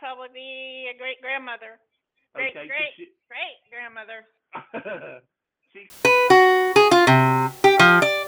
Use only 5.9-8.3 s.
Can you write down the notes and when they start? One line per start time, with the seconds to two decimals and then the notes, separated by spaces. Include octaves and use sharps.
6.05 B4
6.30 F#4
6.76 G#4
6.91 F4
7.07 C3
7.64 G4
7.79 F3
8.02 D5